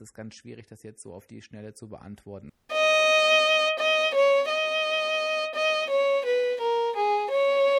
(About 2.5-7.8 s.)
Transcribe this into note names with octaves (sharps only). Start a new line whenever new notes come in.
D#5
D#5
C#5
D#5
D#5
C#5
B4
A#4
G#4
C#5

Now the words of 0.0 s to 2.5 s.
ist ganz schwierig, das jetzt so auf die Schnelle zu beantworten.